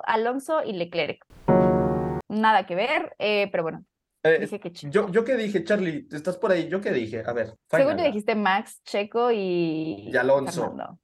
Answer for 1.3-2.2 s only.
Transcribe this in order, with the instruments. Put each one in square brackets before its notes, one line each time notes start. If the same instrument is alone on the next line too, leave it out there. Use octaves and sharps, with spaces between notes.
[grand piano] D#2 C#3 F3 A#3 D#4 [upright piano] F#3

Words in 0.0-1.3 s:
Alonso y Leclerc.